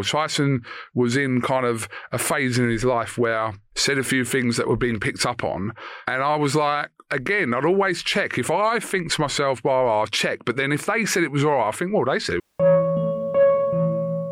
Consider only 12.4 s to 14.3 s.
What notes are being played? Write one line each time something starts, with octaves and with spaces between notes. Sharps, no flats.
E3 C#5
A3
A3 C#5
E3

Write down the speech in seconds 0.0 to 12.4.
Tyson was in kind of a phase in his life where said a few things that were being picked up on. And I was like, again, I'd always check. If I think to myself, well, I'll check. But then if they said it was all right, I think, well, they said it